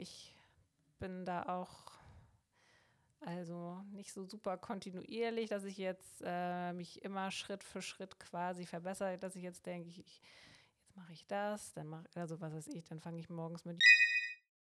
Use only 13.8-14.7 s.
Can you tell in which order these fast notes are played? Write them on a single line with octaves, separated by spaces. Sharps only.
A#6 B6 D#7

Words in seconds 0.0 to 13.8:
Ich bin da auch also nicht so super kontinuierlich, dass ich jetzt äh, mich immer Schritt für Schritt quasi verbessere, dass ich jetzt denke, ich, jetzt mache ich das, dann mache also was weiß ich, dann fange ich morgens mit